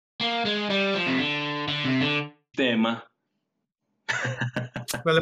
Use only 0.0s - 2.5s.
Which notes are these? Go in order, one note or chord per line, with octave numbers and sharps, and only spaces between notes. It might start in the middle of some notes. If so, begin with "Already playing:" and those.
A#3
G#3
G3
F3
C3
D3
D3
C3
D3